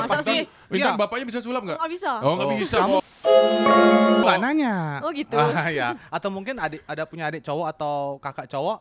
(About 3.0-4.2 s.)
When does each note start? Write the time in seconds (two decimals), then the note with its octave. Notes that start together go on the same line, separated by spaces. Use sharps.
3.25 G#3 A3 F4 G#4 C5 E5
3.66 C#5 D#5 F5